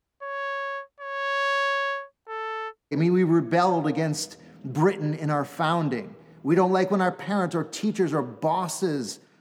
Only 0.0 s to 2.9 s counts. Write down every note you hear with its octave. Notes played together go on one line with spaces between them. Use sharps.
C#5
C#5
A4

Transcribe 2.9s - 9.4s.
I mean, we rebelled against Britain in our founding. We don't like when our parents or teachers or bosses